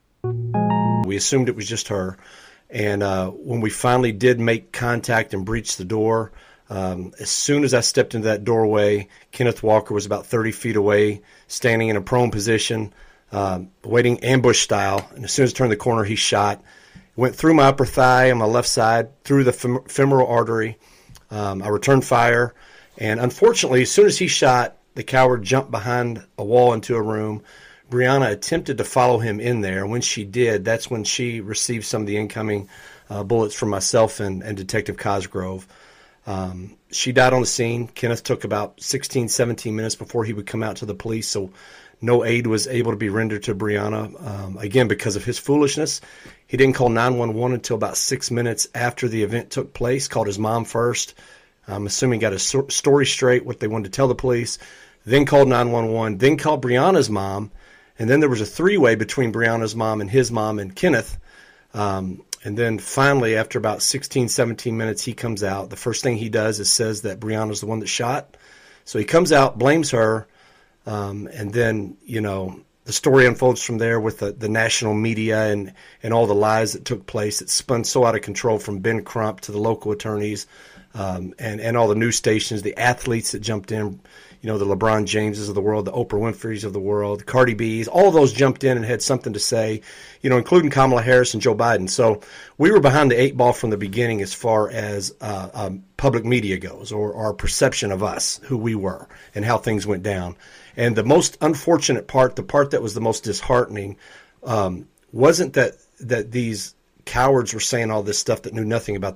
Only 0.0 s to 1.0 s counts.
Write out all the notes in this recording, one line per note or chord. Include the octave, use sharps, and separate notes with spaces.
A#2 F#4
F3 G#3 G#5
A#5
A#2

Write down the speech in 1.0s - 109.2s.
We assumed it was just her. And uh, when we finally did make contact and breach the door, um, as soon as I stepped into that doorway, Kenneth Walker was about 30 feet away, standing in a prone position, um, waiting ambush style. And as soon as I turned the corner, he shot. Went through my upper thigh on my left side, through the fem- femoral artery. Um, I returned fire. And unfortunately, as soon as he shot, the coward jumped behind a wall into a room. Breonna attempted to follow him in there. When she did, that's when she received some of the incoming uh, bullets from myself and, and Detective Cosgrove. Um, she died on the scene. Kenneth took about 16, 17 minutes before he would come out to the police, so no aid was able to be rendered to Breonna. Um, again, because of his foolishness, he didn't call 911 until about six minutes after the event took place. Called his mom first. I'm assuming got his story straight, what they wanted to tell the police. Then called 911. Then called Breonna's mom, and then there was a three-way between Breonna's mom and his mom and Kenneth. Um, and then finally, after about 16, 17 minutes, he comes out. The first thing he does is says that Breonna's the one that shot. So he comes out, blames her, um, and then, you know, the story unfolds from there with the, the national media and, and all the lies that took place. It spun so out of control from Ben Crump to the local attorneys. um, and and all the news stations, the athletes that jumped in, you know, the LeBron Jameses of the world, the Oprah Winfrey's of the world, Cardi B's, all those jumped in and had something to say, you know, including Kamala Harris and Joe Biden. So we were behind the eight ball from the beginning as far as uh, um, public media goes, or our perception of us, who we were, and how things went down. And the most unfortunate part, the part that was the most disheartening, um, wasn't that that these cowards were saying all this stuff that knew nothing about